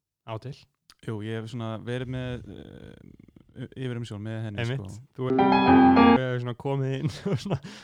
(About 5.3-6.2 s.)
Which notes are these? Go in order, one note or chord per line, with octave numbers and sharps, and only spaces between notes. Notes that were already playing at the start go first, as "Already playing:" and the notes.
Already playing: C3
G3 G5
G#5
F2 G5
A#3 G#5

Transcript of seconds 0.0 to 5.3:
á til. Jú, ég hef svona verið með uh, yfir um sjón með henni Einmitt, sko þú